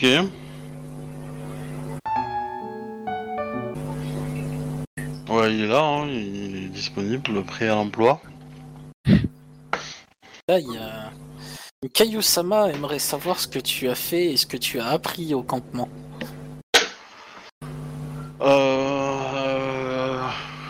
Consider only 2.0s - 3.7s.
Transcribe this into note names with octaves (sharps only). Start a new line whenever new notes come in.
A5
B2 G#5
A3
A3 F#5
D5
B2